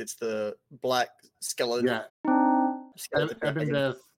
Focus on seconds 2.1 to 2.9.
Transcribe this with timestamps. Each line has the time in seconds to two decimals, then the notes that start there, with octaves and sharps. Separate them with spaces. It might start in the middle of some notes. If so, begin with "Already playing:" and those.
2.25 D#4
2.28 C4
2.31 D4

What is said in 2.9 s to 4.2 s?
skeleton dragon. Death,